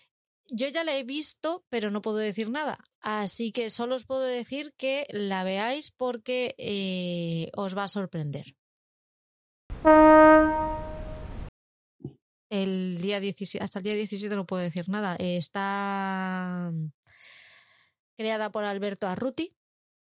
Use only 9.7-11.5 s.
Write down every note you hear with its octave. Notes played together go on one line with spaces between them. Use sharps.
D#4